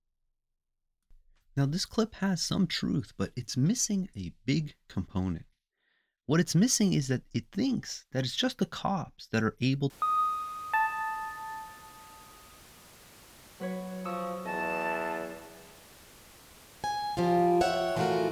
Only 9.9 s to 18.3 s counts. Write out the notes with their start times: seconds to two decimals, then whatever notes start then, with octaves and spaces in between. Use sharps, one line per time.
10.02 D#6
10.73 A5
13.60 F#3 B4 C#5
14.05 F3 C#6 D#6 E6
14.45 E2 D#5 A5
16.84 G#5
17.17 F3 G3 F4
17.61 C#5 E5 F#5 G5
17.96 E3 F3 A3 F4 F#4 A#4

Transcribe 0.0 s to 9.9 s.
Now, this clip has some truth, but it's missing a big component. What it's missing is that it thinks that it's just the cops that are able